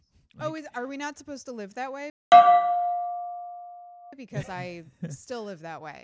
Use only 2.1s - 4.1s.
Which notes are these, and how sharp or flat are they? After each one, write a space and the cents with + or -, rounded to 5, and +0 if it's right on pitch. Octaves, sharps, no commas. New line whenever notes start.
F5 +20 D6 -10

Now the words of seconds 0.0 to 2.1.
oh, is, are we not supposed to live that way?